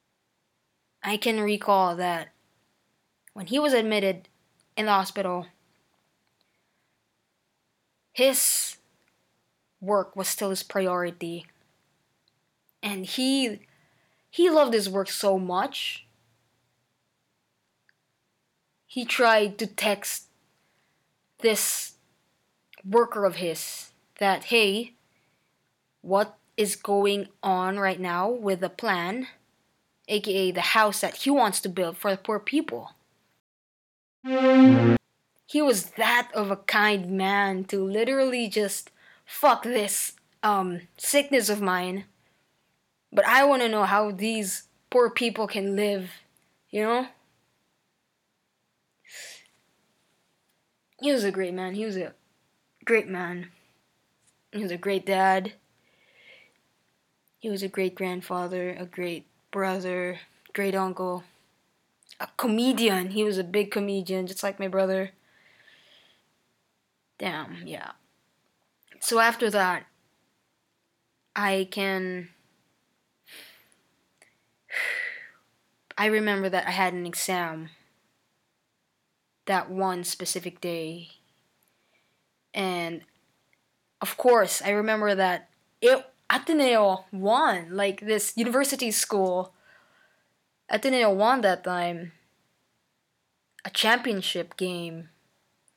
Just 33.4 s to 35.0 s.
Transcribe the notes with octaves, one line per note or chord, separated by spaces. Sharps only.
C4
A#2